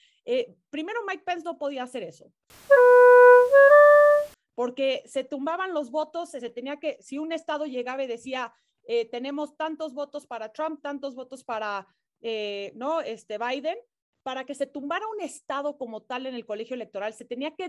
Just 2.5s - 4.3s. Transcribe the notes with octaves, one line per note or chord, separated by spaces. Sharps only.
C#5
B4
C#5
D5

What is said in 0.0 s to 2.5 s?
eh, primero Mike Pence no podía hacer eso,